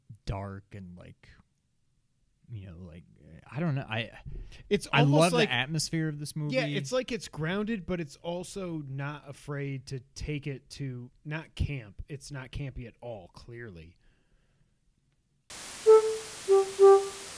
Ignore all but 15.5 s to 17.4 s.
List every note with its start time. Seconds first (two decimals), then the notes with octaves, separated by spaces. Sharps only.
15.86 A4
16.48 G4
16.79 G4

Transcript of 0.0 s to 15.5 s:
dark and like you know, like I don't know. I It's I love like the atmosphere of this movie. yeah. It's like it's grounded, but it's also not afraid to take it to not camp. It's not campy at all. Clearly,